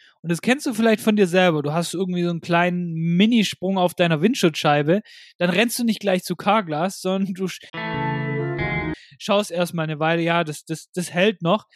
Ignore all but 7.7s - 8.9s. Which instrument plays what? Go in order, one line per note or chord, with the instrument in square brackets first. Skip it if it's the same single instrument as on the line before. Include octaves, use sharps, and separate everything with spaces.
[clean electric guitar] E3 A3
[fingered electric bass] C#3 [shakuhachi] A5
[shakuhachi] A4
F4
[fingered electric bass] G1 D#2 E3 [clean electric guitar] G#3 [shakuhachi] F#4
[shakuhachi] D#4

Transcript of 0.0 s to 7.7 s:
Und das kennst du vielleicht von dir selber. Du hast irgendwie so einen kleinen Minisprung auf deiner Windschutzscheibe. Dann rennst du nicht gleich zu Carglass, sondern du